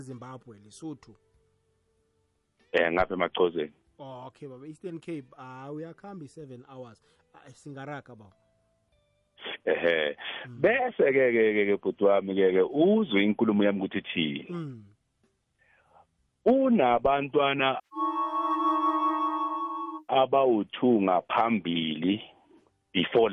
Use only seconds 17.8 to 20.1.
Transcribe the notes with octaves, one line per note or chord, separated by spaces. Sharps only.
D#4 E4 A5 C#6